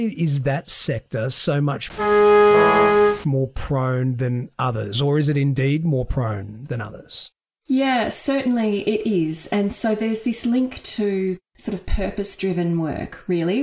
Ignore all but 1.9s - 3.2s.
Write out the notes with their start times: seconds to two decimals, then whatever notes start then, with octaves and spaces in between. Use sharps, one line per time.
2.00 G#3 G#4
2.51 A2 E3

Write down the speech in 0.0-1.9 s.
is that sector so much